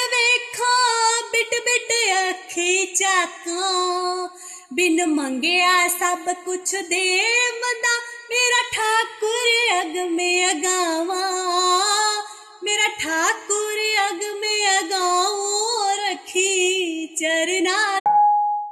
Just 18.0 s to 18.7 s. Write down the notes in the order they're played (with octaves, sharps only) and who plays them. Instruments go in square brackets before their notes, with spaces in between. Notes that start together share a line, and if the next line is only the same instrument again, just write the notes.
[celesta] G#5